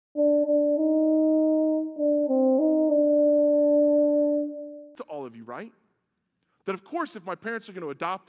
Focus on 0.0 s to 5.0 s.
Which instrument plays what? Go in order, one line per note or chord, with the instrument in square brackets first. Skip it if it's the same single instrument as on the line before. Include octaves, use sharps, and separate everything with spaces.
[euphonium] D4
D4
D#4
D4
C4
D#4
D4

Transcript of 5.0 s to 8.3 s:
to all of you, right? That, of course, if my parents are going to adopt